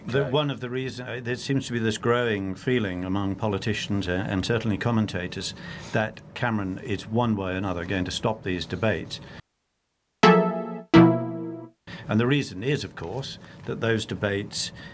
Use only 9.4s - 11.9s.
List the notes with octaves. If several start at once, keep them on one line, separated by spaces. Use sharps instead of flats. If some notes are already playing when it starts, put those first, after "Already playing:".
F3 F#3 A#3 G#4 A4 E5
B2 F3 A#3 E4